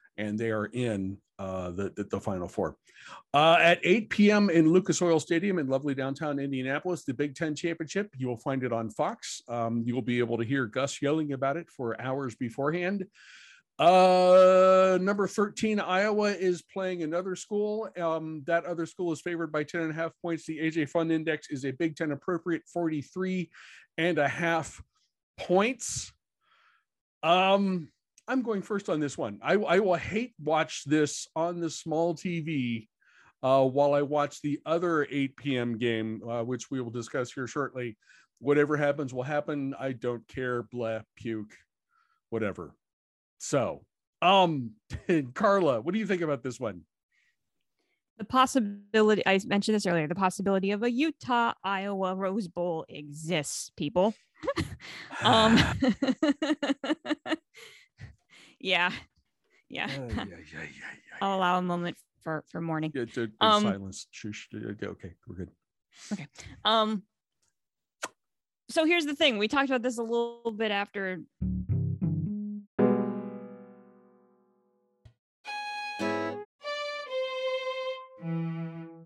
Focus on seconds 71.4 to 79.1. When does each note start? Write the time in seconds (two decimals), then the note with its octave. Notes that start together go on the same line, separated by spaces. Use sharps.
71.41 D1 F#3
71.69 G2 C3 E3
72.01 G2 D3 E3 G3
72.26 G#3
72.79 B2 G3 G#3 B3
75.46 G#5
75.99 G#2 B3 E4 G#4 C#5
76.63 D5
77.09 C5
78.19 E3